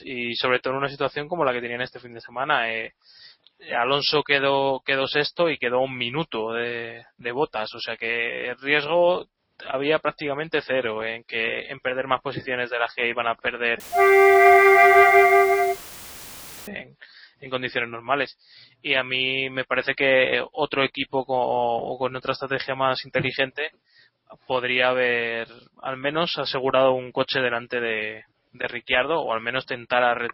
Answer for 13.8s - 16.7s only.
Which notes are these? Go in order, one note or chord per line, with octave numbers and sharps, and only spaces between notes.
G4 F5